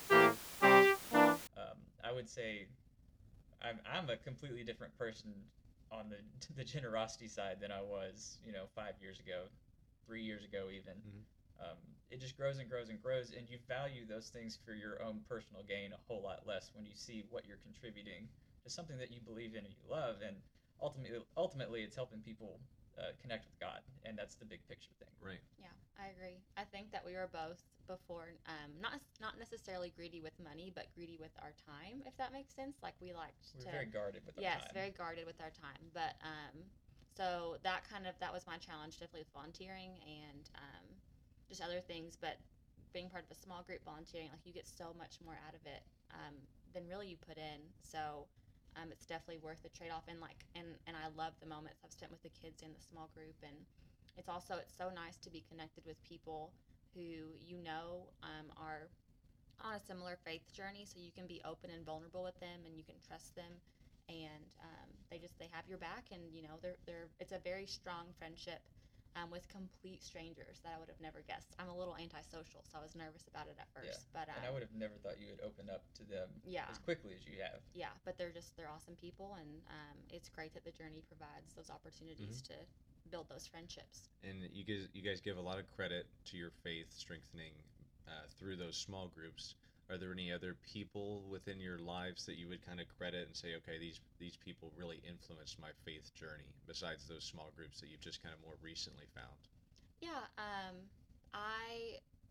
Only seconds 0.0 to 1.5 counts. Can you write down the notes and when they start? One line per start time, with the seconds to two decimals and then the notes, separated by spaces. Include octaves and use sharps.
0.10 A2 E3 A#3 G4
0.61 C3 G3 C4 G4
1.12 E3 A#3 D4